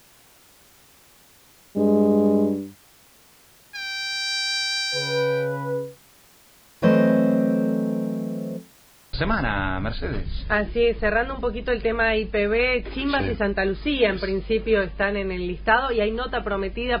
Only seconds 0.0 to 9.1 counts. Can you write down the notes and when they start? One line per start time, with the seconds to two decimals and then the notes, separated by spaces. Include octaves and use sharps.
1.77 G2 G#3
3.75 G5
4.94 C#3 B4
6.82 E3 F#3 A3 C4 C5 D#5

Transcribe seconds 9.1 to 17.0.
semana, Mercedes. Así es, cerrando un poquito el tema de IPB, Chimbas Sí. y Santa Lucía en principio están en el listado y hay nota prometida